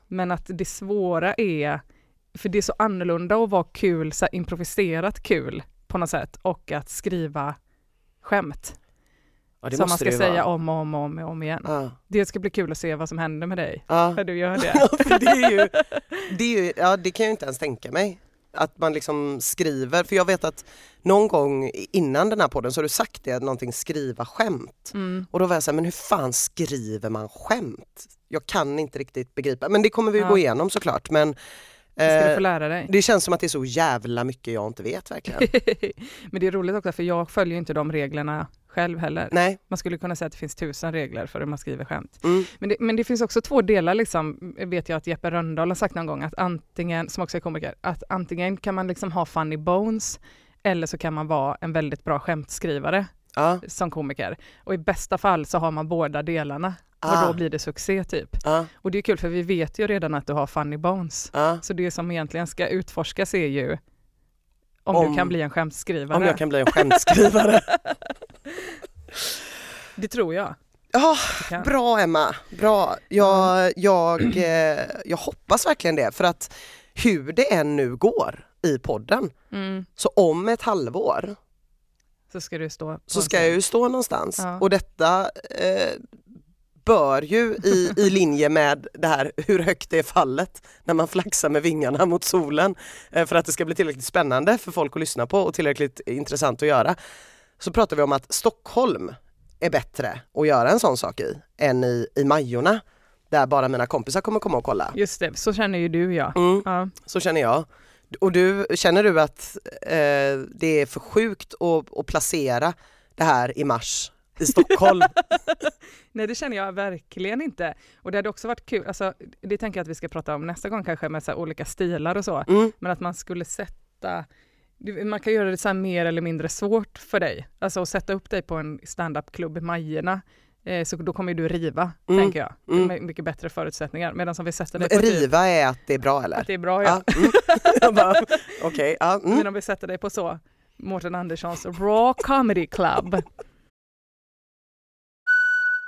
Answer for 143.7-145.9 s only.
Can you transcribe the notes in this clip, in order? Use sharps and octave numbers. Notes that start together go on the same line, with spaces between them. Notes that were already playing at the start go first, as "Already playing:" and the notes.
F#6